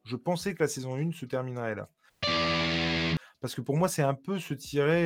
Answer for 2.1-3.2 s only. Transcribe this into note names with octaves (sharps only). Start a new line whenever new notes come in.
E2 D5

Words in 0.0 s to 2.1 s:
Je pensais que la saison 1 se terminerait là.